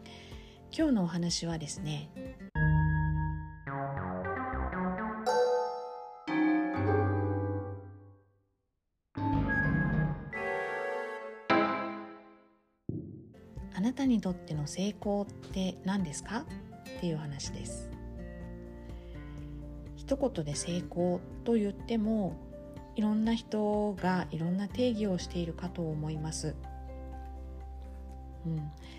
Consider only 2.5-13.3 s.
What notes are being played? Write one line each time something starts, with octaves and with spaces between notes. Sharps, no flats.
A1 E2 D#3 A#5 G#6
C#3
F#2
G4
C4
C2
F#3
A3
G#4 B4 C#5 D#5 E5 F#5 A5
F3 F#3 C#4 D#4 G5 A6
G2 C4 F#4 G#5 D#6
G4 G#4 B4 G5 A5
G#2 C#4 D4 A5
G1 D2 A#2
G#6
F#1 C#2 F#2 D#3 A3 C5
G#4
D#3
A3 B3 G4 A4 A#4 C#5 B6 D#7
G#3 C4 E4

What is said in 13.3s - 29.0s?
あなたにとっての成功って何ですか？っていう話です。一言で成功と言ってもいろんな人がいろんな定義をしているかと思います。うん、